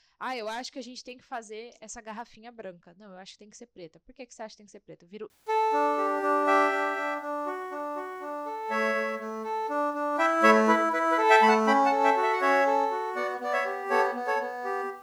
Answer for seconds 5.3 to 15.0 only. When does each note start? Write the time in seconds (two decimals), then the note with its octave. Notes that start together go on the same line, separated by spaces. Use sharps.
5.48 A4
5.73 D4
5.98 G4
6.22 D4
6.47 G4 E5 G5
6.72 D4
6.97 D4
7.21 D4
7.46 F#4
7.71 D4
7.96 F#4
8.21 D4
8.46 A4
8.70 A3 C#5 E5
8.95 A3
9.19 A3
9.44 A4
9.69 D4
9.94 D4
10.18 E4 E5 G5
10.43 A3 C#5 E5
10.68 E4 B4
10.93 E4 B4
11.12 B4
11.18 A4
11.30 E5 G5
11.42 A3 B5
11.48 F#5 A5
11.67 C#4 G5 B5
11.86 F#5 A5
11.92 A4
12.04 E5 G5
12.17 F#4
12.23 E5
12.32 F#5
12.41 C#4 C#5 E5
12.66 A4
12.91 F#4
13.16 B3 D5 F#5
13.41 B3 D5
13.53 C#5 E5
13.65 G4
13.90 B3 A4 C#5
14.15 B3
14.27 A4 C#5
14.39 B3
14.65 G4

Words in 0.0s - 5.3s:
ah, eu acho que a gente tem que fazer essa garrafinha branca. Não, eu acho que tem que ser preta. Por que, que você acha que tem que ser preta? Viro,